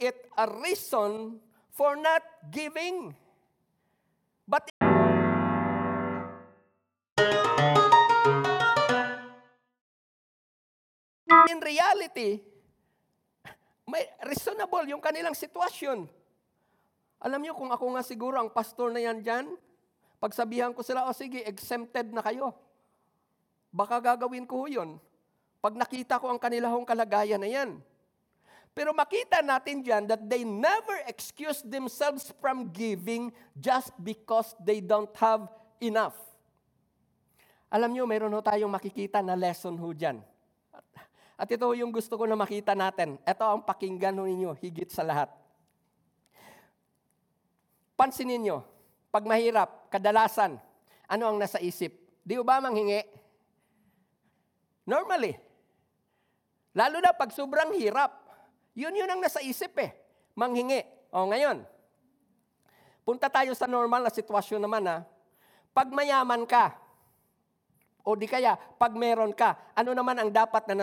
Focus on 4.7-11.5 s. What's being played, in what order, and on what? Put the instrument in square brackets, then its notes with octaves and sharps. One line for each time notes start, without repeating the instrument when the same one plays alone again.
[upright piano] E2 G2 F#3 A3
[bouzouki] G#3
G#4
A#2
D3
G#4
A#5
A#4
C#3
F#4
A#4
D5
B3
[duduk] E4 [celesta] D#6 B6